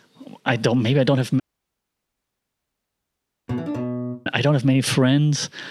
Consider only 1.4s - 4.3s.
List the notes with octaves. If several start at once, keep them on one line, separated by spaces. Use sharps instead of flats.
B2
E3
D4
B2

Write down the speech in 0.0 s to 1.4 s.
I don't. Maybe I don't have.